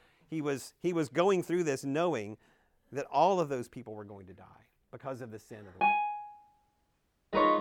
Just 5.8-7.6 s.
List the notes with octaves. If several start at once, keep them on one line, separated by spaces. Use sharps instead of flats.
G#5
G#2 D#4 F4 A#4 B4 C#5